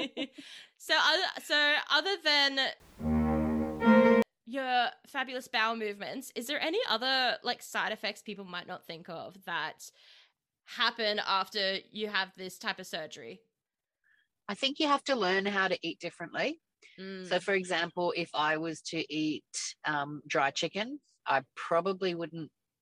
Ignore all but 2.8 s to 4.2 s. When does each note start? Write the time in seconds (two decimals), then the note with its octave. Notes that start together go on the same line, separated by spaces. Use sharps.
3.01 D#2
3.82 A3 A#3 A#4 C5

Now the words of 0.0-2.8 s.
so, other, so other than